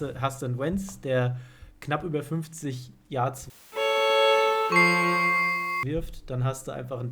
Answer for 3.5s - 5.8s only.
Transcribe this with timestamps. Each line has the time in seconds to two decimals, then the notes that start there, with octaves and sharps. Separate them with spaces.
3.75 A4 C#5
4.72 F3 C#6 C7